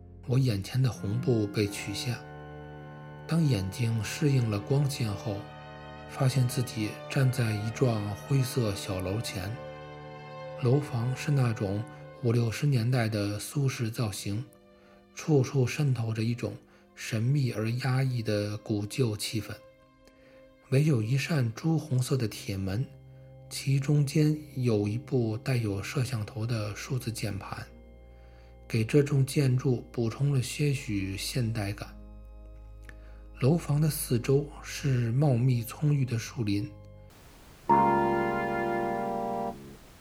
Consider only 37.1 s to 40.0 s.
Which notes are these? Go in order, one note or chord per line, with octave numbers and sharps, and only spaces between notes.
C#2 G3 A#3 F4 A#5